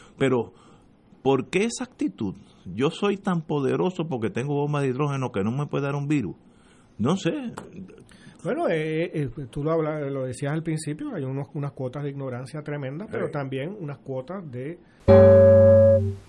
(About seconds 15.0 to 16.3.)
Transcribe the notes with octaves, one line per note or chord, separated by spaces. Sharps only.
G2 A3 G4 C#5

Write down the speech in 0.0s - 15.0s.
Pero, ¿por qué esa actitud? Yo soy tan poderoso porque tengo bomba de hidrógeno que no me puede dar un virus. No sé. Bueno, eh, eh, eh, tú lo, lo decías al principio, hay unos, unas cuotas de ignorancia tremendas, pero también unas cuotas de